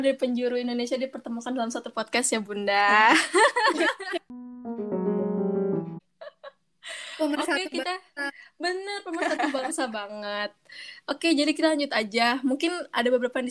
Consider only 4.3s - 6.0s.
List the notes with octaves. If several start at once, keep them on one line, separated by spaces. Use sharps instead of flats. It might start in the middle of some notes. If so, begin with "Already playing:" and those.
Already playing: B3
A#3
G#3
F#3
G#3
F#3
G3
G3
E3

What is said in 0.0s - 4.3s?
dari penjuru Indonesia dipertemukan dalam satu podcast ya, Bunda.